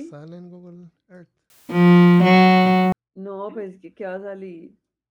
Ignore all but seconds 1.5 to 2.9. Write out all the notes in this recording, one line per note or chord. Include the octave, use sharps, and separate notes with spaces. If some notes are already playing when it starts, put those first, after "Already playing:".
F3
F#3